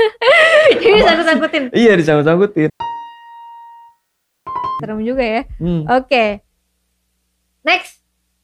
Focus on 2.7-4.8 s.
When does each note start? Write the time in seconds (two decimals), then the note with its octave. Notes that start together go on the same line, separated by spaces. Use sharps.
2.80 A#5
4.47 C6
4.56 B5
4.64 C6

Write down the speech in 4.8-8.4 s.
Serem juga ya. Hmm. Oke. Next.